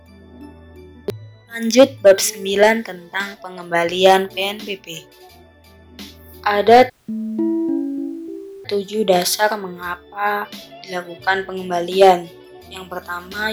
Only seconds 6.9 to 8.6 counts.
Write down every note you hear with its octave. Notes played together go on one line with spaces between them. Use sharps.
A3
E4
C#4
E4
G4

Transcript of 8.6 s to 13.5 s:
tujuh dasar mengapa dilakukan pengembalian. Yang pertama